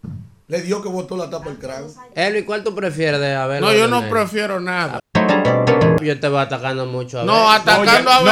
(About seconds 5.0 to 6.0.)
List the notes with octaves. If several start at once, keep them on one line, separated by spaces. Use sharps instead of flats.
F#3 A3 D#4 E4 C5
G3 D4 G#4 D#5 A5 A#5
B2 C4 D5
C3 A#3 B3 C#4 D4 A4
E2 A#2 G#3 G#4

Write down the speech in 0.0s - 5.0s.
Le dio que botó la tapa el cráneo. Elvi, ¿cuál tú prefieres de Abel? No, yo no prefiero nada.